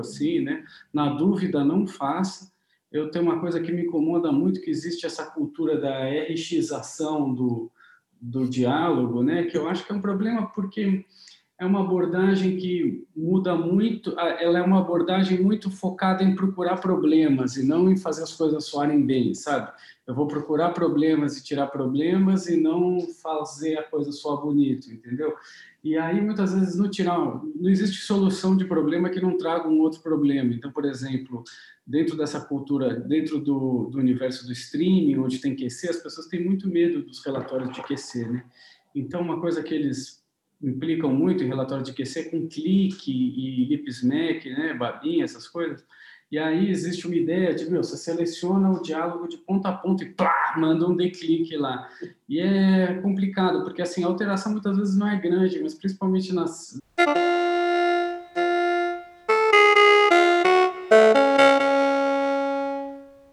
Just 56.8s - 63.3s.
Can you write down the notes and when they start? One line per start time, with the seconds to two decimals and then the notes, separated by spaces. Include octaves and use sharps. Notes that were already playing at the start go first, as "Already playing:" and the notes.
56.98 F4
57.06 D4
57.15 F4
58.36 F4
59.29 A4
59.52 G#4
59.75 G#4
60.10 F4
60.44 F#4
60.91 A3
61.14 C#4
61.38 C#4
61.60 C#4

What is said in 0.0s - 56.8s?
assim, né? Na dúvida, não faça, eu tenho uma coisa que me incomoda muito, que existe essa cultura da RXação do, do diálogo, né? Que eu acho que é um problema porque é uma abordagem que muda muito, ela é uma abordagem muito focada em procurar problemas e não em fazer as coisas soarem bem, sabe? Eu vou procurar problemas e tirar problemas e não fazer a coisa soar bonito, entendeu? E aí, muitas vezes, no tirar, não existe solução de problema que não traga um outro problema. Então, por exemplo, dentro dessa cultura, dentro do, do universo do streaming, onde tem QC, as pessoas têm muito medo dos relatórios de QC, né? Então, uma coisa que eles implicam muito em relatório de QC com clique e lip smack, né, babinha, essas coisas. E aí existe uma ideia de, meu, você seleciona o diálogo de ponta a ponta e plá, manda um declique lá. E é complicado, porque assim, a alteração muitas vezes não é grande, mas principalmente nas,